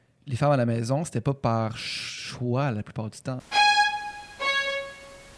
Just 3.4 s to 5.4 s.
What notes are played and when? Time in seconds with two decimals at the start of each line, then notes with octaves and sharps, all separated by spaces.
3.54 G#5
4.41 C#5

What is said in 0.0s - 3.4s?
les femmes à la maison, c'était pas par choix la plupart du temps.